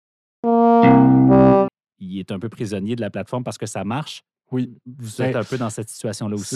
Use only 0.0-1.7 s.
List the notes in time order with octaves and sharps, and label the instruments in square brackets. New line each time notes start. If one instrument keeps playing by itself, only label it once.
[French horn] A#3
[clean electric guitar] C2
[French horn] G3